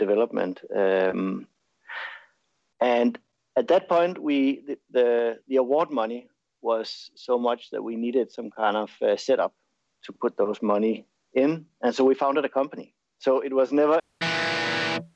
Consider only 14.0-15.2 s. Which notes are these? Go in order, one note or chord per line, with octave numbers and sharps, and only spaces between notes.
A#2 E3